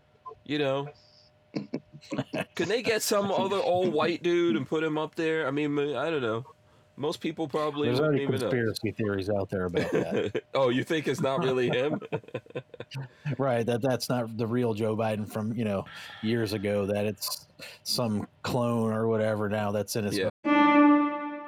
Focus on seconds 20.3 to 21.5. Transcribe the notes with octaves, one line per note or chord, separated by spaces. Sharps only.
D4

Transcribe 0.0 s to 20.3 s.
You know. Can they get some other old white dude and put him up there? I mean, I don't know. Most people probably There's already even know. conspiracy theories out there about that. oh, you think it's not really him? right, that that's not the real Joe Biden from, you know, years ago that it's some clone or whatever now that's in his Yeah.